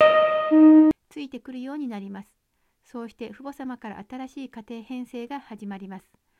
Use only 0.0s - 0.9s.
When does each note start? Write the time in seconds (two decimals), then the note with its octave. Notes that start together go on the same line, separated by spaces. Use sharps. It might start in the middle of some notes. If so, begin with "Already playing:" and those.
0.01 D#5
0.51 D#4